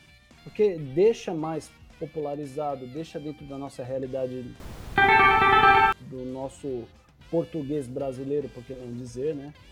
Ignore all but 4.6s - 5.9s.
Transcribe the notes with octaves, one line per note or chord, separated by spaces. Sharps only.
G4
A4
G4
A4
G4
A4
G4
A4